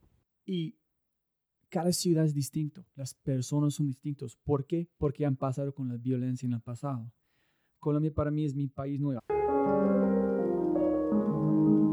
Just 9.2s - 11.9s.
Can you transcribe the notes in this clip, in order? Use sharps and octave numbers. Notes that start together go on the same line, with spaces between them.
G#4
C#4
G3
C4
A#4
G4
F3
D#4
C#5
A#4
G#3
D#3
D#4
G#3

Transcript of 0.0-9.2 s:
Y cada ciudad es distinto, las personas son distintos. ¿Por qué? Porque han pasado con la violencia en el pasado. Colombia para mí es mi país nuevo.